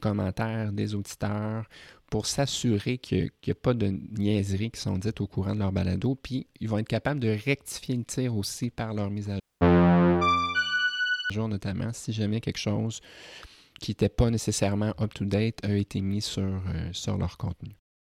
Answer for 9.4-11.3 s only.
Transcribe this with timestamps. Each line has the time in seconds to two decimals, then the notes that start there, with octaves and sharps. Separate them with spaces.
9.61 F2
10.21 D6
10.55 F#6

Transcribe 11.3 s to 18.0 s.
jour, notamment si jamais quelque chose qui n'était pas nécessairement up-to-date a été mis sur, euh, sur leur contenu.